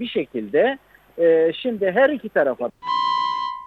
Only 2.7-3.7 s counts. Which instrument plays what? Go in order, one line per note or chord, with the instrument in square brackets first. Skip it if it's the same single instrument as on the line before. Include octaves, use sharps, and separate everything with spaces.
[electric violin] B5 C6